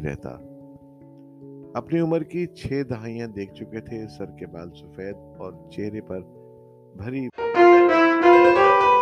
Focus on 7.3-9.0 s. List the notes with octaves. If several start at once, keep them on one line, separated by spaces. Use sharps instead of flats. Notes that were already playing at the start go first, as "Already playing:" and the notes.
A#4
F4 A#4
C5
E4 C5
F4 B4
C5
C5
G4 C#5
B4
B4